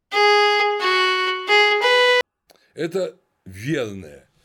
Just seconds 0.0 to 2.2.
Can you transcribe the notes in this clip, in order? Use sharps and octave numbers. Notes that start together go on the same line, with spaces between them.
G#4
F#4
G#4
B4